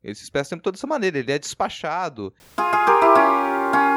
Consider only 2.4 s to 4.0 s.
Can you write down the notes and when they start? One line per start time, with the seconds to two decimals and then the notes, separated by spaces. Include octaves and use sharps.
2.58 F4 G#4
2.73 F4 G#4
2.87 G4 A#4
3.02 E4 G4
3.15 C#4 F4
3.73 C#4 F4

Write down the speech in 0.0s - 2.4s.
Ele se expressa o tempo todo dessa maneira. Ele é despachado.